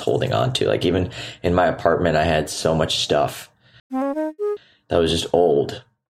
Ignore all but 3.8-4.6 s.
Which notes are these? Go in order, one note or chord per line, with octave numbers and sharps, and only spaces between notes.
C4
C#4
D#4
G#4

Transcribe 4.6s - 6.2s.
that was just old